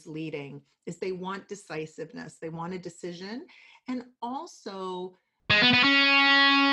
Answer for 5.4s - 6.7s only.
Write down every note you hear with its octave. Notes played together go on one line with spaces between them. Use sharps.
G#3
B3
B3
C#4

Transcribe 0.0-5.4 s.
leading is they want decisiveness they want a decision. And also